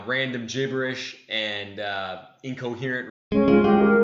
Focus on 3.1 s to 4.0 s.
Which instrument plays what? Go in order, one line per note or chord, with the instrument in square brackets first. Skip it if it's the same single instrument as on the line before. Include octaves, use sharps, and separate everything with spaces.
[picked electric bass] G#3 [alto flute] C#4
[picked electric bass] G#3 [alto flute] F4
[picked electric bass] G#3 [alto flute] G4
[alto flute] A#4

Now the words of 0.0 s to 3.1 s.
random gibberish and uh, incoherent